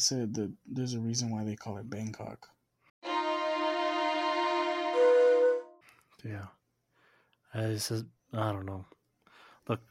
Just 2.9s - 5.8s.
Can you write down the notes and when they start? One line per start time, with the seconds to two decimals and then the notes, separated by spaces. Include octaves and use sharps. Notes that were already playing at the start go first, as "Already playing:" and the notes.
3.04 D#4 F4
4.94 B4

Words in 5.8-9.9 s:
Yeah. I says I don't know. Look,